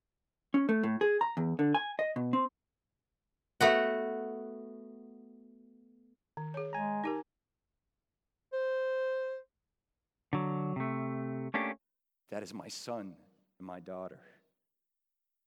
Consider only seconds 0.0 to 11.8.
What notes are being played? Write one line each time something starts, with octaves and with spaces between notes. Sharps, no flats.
C#4
A3
A2
G#4
A#5
E2
D3
G#5
D#5
B2
C4
A3 B3 F#4
D#3
G#4 C#5
G#3 G#5 A#5
D#4 G4 A#4
C5
D3 F#3
C3 A3
A3 A#3 C#4 D4 G4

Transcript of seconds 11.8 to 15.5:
That is my son and my daughter.